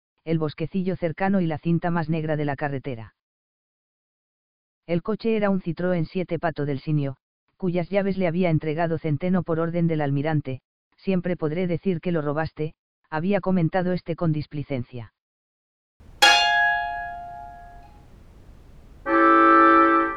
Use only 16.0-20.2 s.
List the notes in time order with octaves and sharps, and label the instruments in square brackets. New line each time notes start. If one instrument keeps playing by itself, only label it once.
[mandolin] F5 G#5
[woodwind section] C#4 E4 G4 A4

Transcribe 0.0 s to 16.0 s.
el bosquecillo cercano y la cinta más negra de la carretera. El coche era un Citroën 7 Pato del Sinio, cuyas llaves le había entregado Centeno por orden del almirante, siempre podré decir que lo robaste, había comentado este con displicencia.